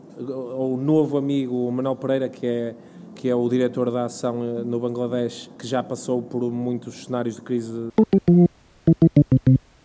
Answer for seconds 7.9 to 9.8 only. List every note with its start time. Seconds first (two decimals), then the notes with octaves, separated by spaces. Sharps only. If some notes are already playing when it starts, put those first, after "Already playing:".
7.98 A3
8.13 G3
8.28 F3
8.87 E3
9.02 E3
9.17 D3
9.32 C3
9.47 C3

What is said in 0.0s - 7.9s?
ou novo amigo, o Manuel Pereira, que é, que é o diretor da ação eh, no Bangladesh, que já passou por muitos cenários de crise